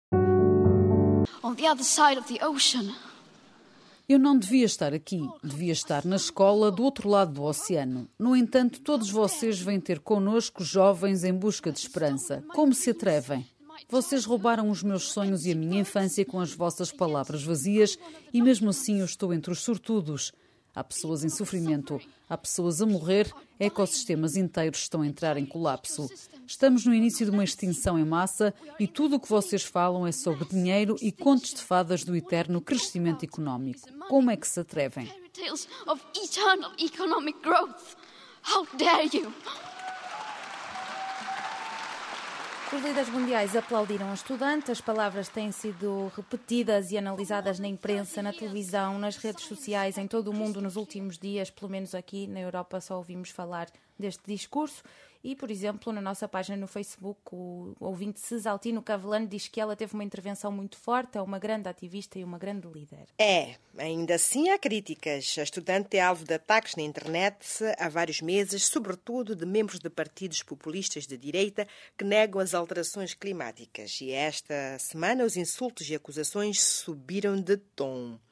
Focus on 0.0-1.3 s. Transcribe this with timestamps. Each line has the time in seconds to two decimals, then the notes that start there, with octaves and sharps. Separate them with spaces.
0.12 G2 F#4
0.38 D3 A3
0.64 G2
0.90 D3 A3